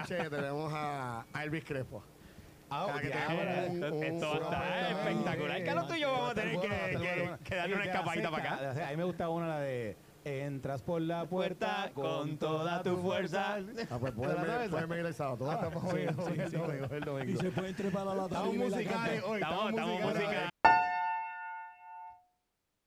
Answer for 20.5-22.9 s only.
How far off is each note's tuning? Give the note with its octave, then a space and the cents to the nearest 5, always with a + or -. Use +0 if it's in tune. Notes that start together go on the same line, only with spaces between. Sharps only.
F#5 -45 A5 +25